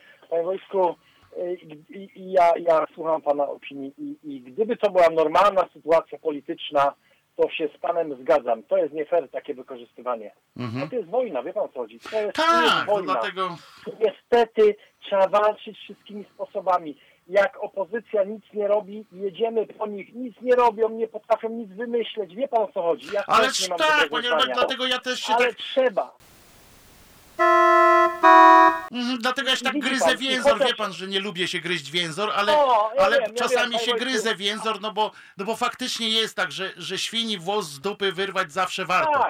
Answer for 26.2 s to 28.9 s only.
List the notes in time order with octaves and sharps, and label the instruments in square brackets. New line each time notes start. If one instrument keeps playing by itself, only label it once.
[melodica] F4 E5
E4 F#4 D#6